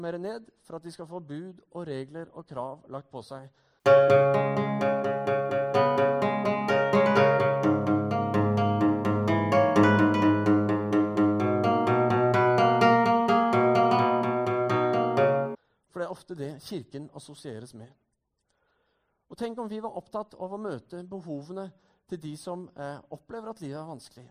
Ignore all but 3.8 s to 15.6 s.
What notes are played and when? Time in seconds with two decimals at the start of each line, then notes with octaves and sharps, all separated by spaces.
3.86 C#3 C#4
4.10 C#3
4.34 G#3
4.57 G#3
4.81 C#3
5.04 C#3
5.27 C#3
5.51 C#3
5.74 C#3 B3
5.98 C#3
6.22 G#3
6.45 G#3
6.68 C#3 A#4
6.93 G#3 C#5
7.06 B4
7.15 C#3 A#4
7.40 C#3
7.63 G#2
7.87 G#2
8.11 A#3
8.34 G#2
8.57 A#3
8.81 G#2
9.05 G#2
9.28 E3
9.52 A#3 C#5
9.76 G#2
9.83 B4
9.99 G#2
10.14 B4
10.22 G#2
10.46 G#2
10.69 G#2
10.93 G#2
11.17 G#2
11.40 B2
11.64 A#3
11.87 B2
12.10 B2
12.34 B2 B4
12.58 A#3
12.81 A#3 A#4
13.06 A#3
13.28 A#3 G#4
13.53 B2
13.75 A#3
13.91 B3
13.99 B2
14.23 B2
14.46 B2
14.69 B2 D#4
14.93 A#3
15.17 C#3